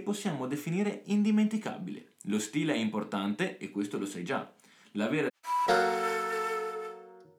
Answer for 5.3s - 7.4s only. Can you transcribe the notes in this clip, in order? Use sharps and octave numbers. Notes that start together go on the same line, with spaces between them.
B5
F#3 A#3 A4